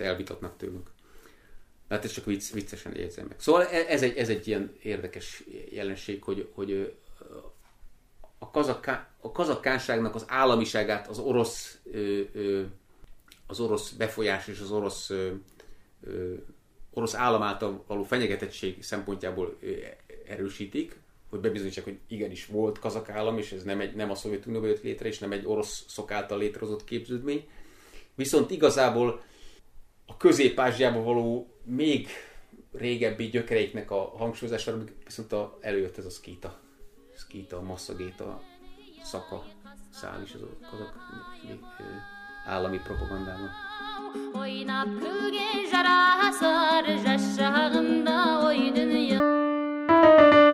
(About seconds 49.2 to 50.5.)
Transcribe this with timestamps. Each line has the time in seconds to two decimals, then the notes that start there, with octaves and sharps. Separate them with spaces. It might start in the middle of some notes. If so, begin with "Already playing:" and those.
Already playing: D4
49.89 E4
50.03 D#4
50.18 D4
50.32 D4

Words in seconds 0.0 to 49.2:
elvitatnak tőlünk. Hát ez csak vicc, viccesen érzem meg. Szóval e, ez egy, ez egy ilyen érdekes jelenség, hogy, hogy a, kazakká, a kazakkánságnak az államiságát az orosz az orosz befolyás és az orosz orosz állam által való fenyegetettség szempontjából erősítik, hogy bebizonyítsák, hogy igenis volt kazak állam, és ez nem, egy, nem a Szovjetunió jött létre, és nem egy orosz szok által létrehozott képződmény. Viszont igazából a közép való még régebbi gyökereiknek a hangsúlyozására viszont a, előjött ez a szkíta. Szkíta, masszagéta, szaka, szál is az a kazak állami propagandában.